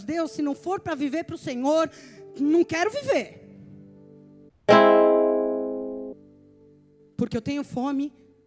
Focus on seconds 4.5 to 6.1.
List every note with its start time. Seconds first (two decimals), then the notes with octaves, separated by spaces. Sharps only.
4.69 G#3 C4 E4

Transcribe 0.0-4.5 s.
Deus, se não for para viver para o Senhor, não quero viver.